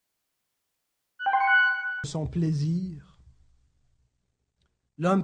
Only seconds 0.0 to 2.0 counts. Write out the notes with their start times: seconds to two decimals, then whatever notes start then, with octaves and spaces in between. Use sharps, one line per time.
1.19 F#6
1.26 G5
1.33 C6
1.40 C#7
1.47 F#6